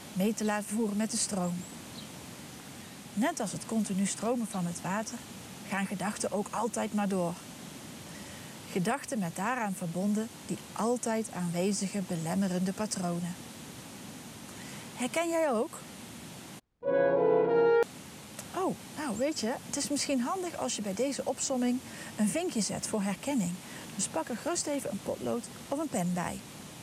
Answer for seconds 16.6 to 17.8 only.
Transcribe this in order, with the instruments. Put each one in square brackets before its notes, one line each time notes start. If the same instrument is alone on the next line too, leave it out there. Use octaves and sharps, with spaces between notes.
[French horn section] E2 C#3 F3 B4 C#5
A4 B4
G#4 A#4